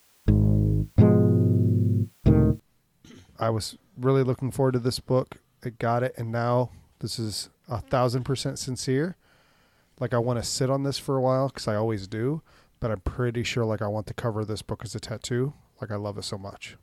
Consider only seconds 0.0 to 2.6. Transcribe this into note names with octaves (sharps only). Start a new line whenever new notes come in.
G#1 G#2
G#2 B2 F3 G#3
C#2 A2 C3 D#3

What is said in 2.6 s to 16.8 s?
I was really looking forward to this book. It got it, and now this is a thousand percent sincere. Like I want to sit on this for a while because I always do, but I'm pretty sure like I want the cover of this book as a tattoo. Like I love it so much.